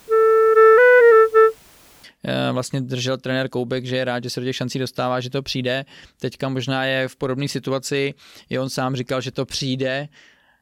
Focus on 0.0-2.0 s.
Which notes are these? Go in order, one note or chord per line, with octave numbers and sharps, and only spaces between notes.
A4
A4
B4
A#4
A4
A4